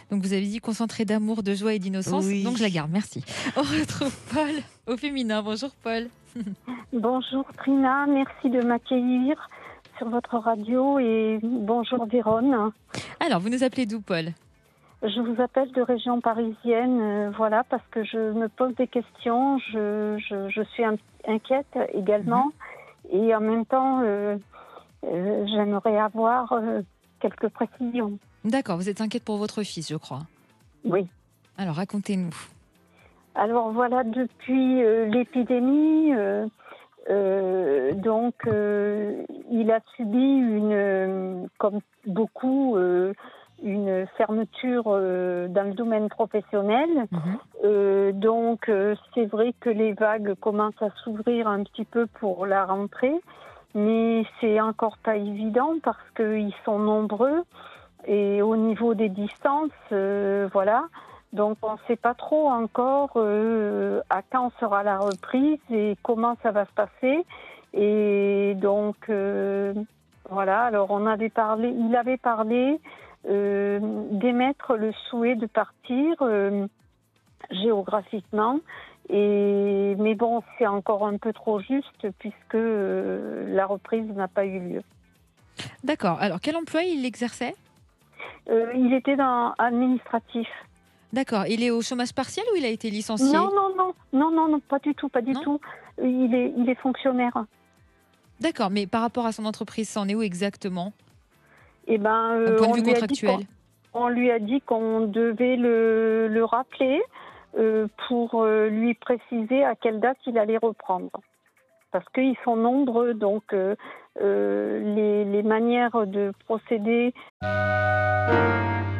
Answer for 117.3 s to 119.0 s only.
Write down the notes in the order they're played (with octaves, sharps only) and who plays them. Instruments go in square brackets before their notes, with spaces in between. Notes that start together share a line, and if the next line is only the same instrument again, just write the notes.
[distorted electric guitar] G2 [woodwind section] D#5 F#5
[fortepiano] A2 D#3 [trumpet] A#3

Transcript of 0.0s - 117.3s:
Donc vous avez dit concentré d'amour, de joie et d'innocence. Oui. Donc je la garde, merci. On retrouve Paul au féminin. Bonjour Paul. Bonjour Trina, merci de m'accueillir sur votre radio et bonjour Vérone. Alors, vous nous appelez d'où Paul? Je vous appelle de région parisienne, euh, voilà, parce que je me pose des questions, je, je, je suis in- inquiète également et en même temps, euh, euh, j'aimerais avoir euh, quelques précisions. D'accord, vous êtes inquiète pour votre fils, je crois. Oui. Alors, racontez-nous. Alors voilà, depuis euh, l'épidémie, euh, euh, donc il a subi une, comme beaucoup, une fermeture dans le domaine professionnel. Mhm. Donc c'est vrai que les vagues commencent à s'ouvrir un petit peu pour la rentrée, mais c'est encore pas évident parce qu'ils sont nombreux et au niveau des distances, euh, voilà. Donc on ne sait pas trop encore euh, à quand sera la reprise et comment ça va se passer. Et donc euh, voilà. Alors on avait parlé, il avait parlé euh, d'émettre le souhait de partir euh, géographiquement Et mais bon, c'est encore un peu trop juste puisque euh, la reprise n'a pas eu lieu. D'accord. Alors, quel emploi il exerçait? Euh, il était dans administratif. D'accord. Il est au chômage partiel ou il a été licencié Non, non, non, non, non, non, pas du tout, pas du Non tout. Il est, il est fonctionnaire. D'accord, mais par rapport à son entreprise, ça en est où exactement? Et ben, euh, point de on, vue lui a dit contractuel. qu'on- on lui a dit qu'on devait le, le rappeler euh, pour euh, lui préciser à quelle date il allait reprendre. Parce qu'ils sont nombreux, donc les, les manières de procéder